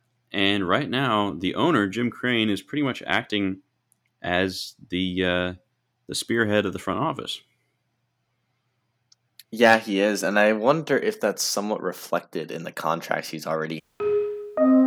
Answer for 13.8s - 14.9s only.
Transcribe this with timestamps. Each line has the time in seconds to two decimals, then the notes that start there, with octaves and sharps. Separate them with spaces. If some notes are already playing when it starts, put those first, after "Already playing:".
14.00 G#4
14.57 C4 D#5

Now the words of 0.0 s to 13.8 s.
And right now, the owner, Jim Crane, is pretty much acting as the uh, the spearhead of the front office. Yeah, he is, and I wonder if that's somewhat reflected in the contracts he's already